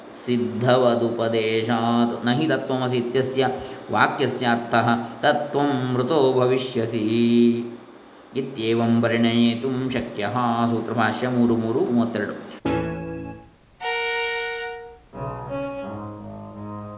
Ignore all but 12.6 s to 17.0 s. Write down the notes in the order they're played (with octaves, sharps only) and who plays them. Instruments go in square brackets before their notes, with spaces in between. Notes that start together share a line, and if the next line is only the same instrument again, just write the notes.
[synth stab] D#2 A2 E3 C#4 G#5 E7
[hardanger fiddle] A#4 F#5
[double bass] B1 C#3
C#4
G#2
G#1
G#2